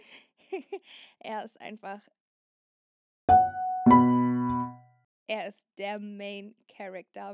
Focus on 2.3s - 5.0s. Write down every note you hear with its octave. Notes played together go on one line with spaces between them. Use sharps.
F#5
B2 B5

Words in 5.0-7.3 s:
er ist der Main Character.